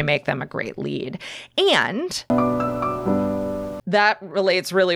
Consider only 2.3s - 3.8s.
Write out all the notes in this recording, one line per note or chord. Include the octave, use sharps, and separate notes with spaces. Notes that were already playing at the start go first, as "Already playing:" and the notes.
Already playing: B2 B3 D4 E5
D6
E6
D6
G2 G3 B3 D4